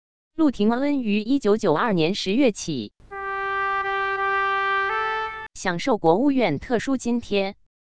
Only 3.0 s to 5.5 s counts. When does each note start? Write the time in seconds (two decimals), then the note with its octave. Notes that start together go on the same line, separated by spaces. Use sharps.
3.13 G4
3.84 G4
4.18 G4
4.89 A4